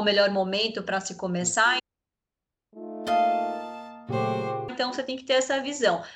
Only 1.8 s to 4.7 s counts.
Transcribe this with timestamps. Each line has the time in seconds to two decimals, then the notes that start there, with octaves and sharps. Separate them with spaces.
2.75 A3 D#4 F4
3.07 A#3 D#5 F5 A5
4.09 A#2 C#3 F#3 A3 F#4 G4 C5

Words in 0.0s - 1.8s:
o melhor momento para se começar.